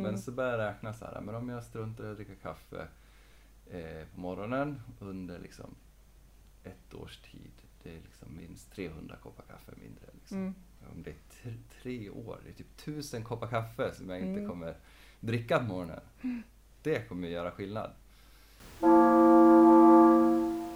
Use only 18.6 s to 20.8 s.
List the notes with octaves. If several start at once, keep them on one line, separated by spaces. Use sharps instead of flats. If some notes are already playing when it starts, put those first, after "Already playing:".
F3 A#3 E4